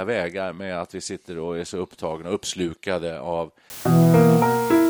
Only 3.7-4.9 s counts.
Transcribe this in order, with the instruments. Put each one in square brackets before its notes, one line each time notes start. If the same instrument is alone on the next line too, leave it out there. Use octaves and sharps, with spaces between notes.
[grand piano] B2 [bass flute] E3
[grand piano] A#3
A#4
E4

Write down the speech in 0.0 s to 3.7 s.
vägar med att vi sitter och är så upptagna och uppslukade av